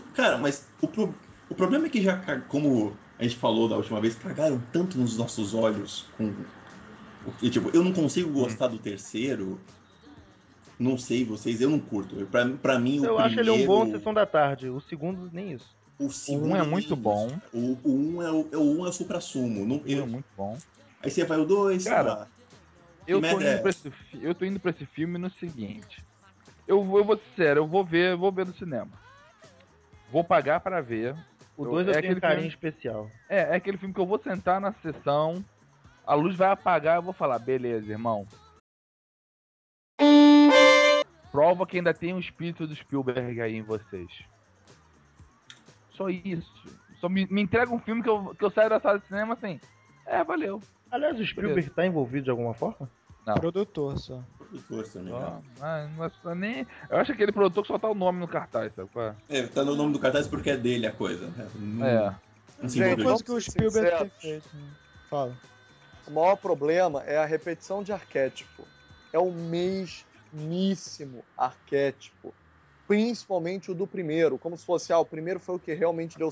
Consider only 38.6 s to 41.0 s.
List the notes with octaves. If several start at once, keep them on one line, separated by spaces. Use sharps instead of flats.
D4
C5 D5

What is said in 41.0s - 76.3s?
Prova que ainda tem o espírito do Spielberg aí em vocês. Só isso. Só me, me entrega um filme que eu, que eu saio da sala de cinema assim. É, valeu. Aliás, o Spielberg tá envolvido de alguma forma? Não. Produtor só. Produtor também, Ó, né? ah, não é só nem. Eu acho aquele produtor que só tá o nome no cartaz, sabe? qual é? É, tá no nome do cartaz porque é dele a coisa. né? Não, É. Gente, envolveu. Coisa que o Spielberg tem feito. né? Fala. O maior problema é a repetição de arquétipo. É o mesmíssimo arquétipo. principalmente o do primeiro, como se fosse, ah, o primeiro foi o que realmente deu